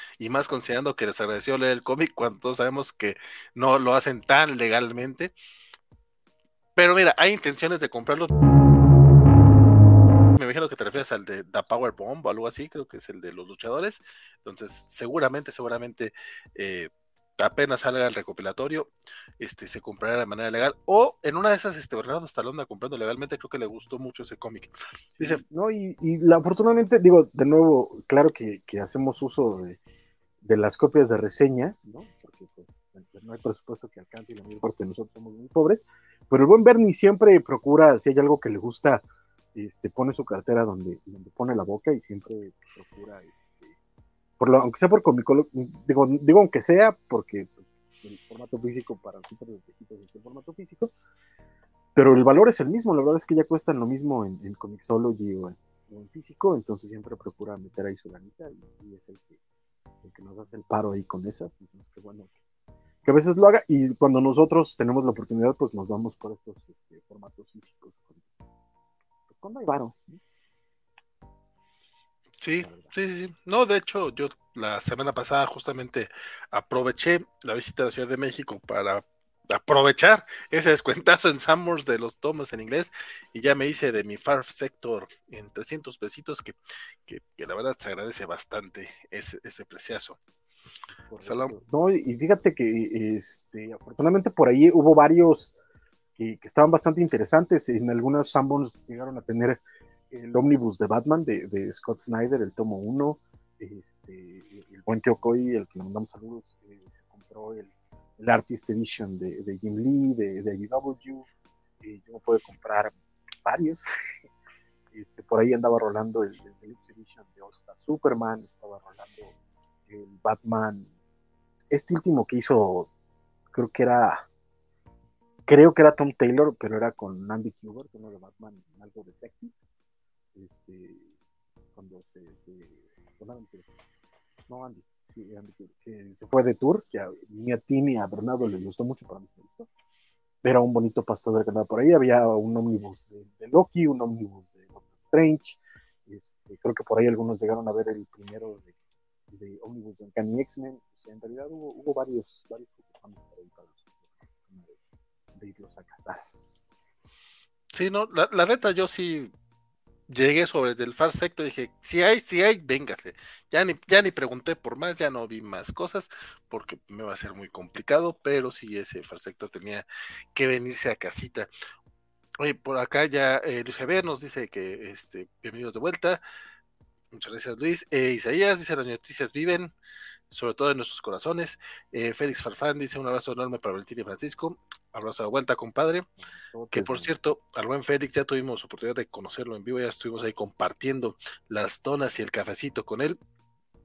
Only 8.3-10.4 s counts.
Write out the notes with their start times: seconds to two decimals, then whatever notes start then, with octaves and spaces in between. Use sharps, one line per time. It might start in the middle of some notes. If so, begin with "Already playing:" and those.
Already playing: D2
8.41 C#3 C#4
8.63 D2
8.83 C#3
9.04 D2
9.25 G#2 C#4
9.46 G#1
9.67 G#2
9.87 G#1
10.08 G#2 C#4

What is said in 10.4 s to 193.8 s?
Me imagino que te refieres al de The Power Bomb o algo así, creo que es el de los luchadores. Entonces, seguramente, seguramente, eh, apenas salga el recopilatorio, este, se comprará de manera legal. O en una de esas, este, Bernardo Estalón comprando legalmente, creo que le gustó mucho ese cómic. Dice. No, y, la, afortunadamente, digo, de nuevo, claro que, hacemos uso de, de, las copias de reseña, ¿no? Porque pues no hay presupuesto que alcance y la mayor parte de nosotros somos muy pobres, pero el buen Bernie siempre procura, si hay algo que le gusta, este, pone su cartera donde, pone la boca y siempre procura, este, por lo, aunque sea por comicolo, digo, digo aunque sea, porque pues, el formato físico para nosotros los viejitos es el formato físico, pero el valor es el mismo, la verdad es que ya cuestan lo mismo en, en Comixology o en, físico, entonces siempre procura meter ahí su ganita y, es el que, el que nos hace el paro ahí con esas, entonces qué bueno a veces lo haga y cuando nosotros tenemos la oportunidad, pues nos vamos por estos este, formatos físicos. Pues cuando hay varo. Sí, sí, sí. No, de hecho, yo la semana pasada justamente aproveché la visita a la Ciudad de México para aprovechar ese descuentazo en Summers de los tomos en inglés y ya me hice de mi Far Sector en 300 pesitos que, que, la verdad se agradece bastante ese, ese preciazo. No, y fíjate que este, afortunadamente por ahí hubo varios que, estaban bastante interesantes. En algunos Sanborns llegaron a tener el ómnibus de Batman de, Scott Snyder, el tomo 1. Este, el buen Teokoi, el que le mandamos saludos, eh, se compró el, Artist Edition de, Jim Lee, de, de IDW. Eh, yo pude comprar varios. Este, por ahí andaba rolando el, el Deluxe Edition de All Star Superman, estaba rolando el Batman, este último que hizo, creo que era, creo que era Tom Taylor, pero era con Andy Kubert, uno de Batman, algo Detective, este, cuando se, no Andy, sí, Andy, que se fue de tour, que ni a ti ni a Bernardo les gustó mucho, para mí Era un bonito pastor que andaba por ahí, había un ómnibus de, Loki, un ómnibus de Doctor Strange, este, creo que por ahí algunos llegaron a ver el primero de, de ómnibus de Uncanny X-Men, en realidad hubo, varios, varios por ahí para de, irlos a cazar. Sí, no, la, la neta yo sí llegué sobre el Far Sector y dije, si hay, si hay, véngase. Ya ni, ya ni pregunté por más, ya no vi más cosas, porque me va a ser muy complicado, pero sí ese Far Sector tenía que venirse a casita. Oye, por acá ya eh, Luis Javier nos dice que este, bienvenidos de vuelta. Muchas gracias, Luis. Eh, Isaías dice: las noticias viven sobre todo en nuestros corazones. Eh, Félix Farfán dice un abrazo enorme para Valentín y Francisco. Abrazo de vuelta, compadre. Que por cierto, al buen Félix ya tuvimos oportunidad de conocerlo en vivo, ya estuvimos ahí compartiendo las donas y el cafecito con él.